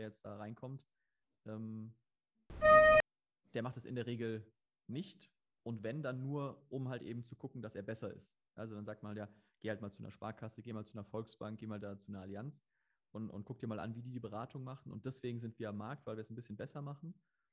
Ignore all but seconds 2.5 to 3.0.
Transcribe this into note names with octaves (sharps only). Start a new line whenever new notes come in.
D#5